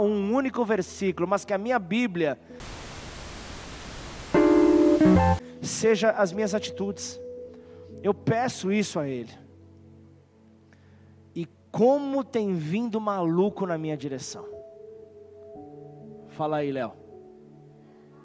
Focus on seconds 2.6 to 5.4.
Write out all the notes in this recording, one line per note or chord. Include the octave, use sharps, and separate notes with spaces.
D4 D#4 F4 G#4 D5
F#3 D#4
F2 C5 G5 A5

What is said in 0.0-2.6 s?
um único versículo, mas que a minha Bíblia